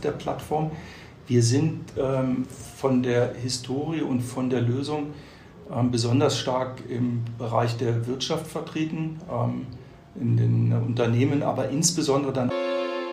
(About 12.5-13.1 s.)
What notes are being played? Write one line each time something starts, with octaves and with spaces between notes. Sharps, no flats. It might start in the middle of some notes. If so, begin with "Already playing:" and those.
Already playing: C4 F4 A4 C#5